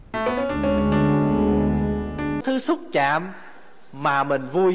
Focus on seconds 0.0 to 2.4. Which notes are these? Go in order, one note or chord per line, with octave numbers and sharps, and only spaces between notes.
A3
B3
C#4
D2 D3 G#3 B3 D4
C#4
C#4
D4
D4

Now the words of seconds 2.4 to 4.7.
thứ xúc chạm mà mình vui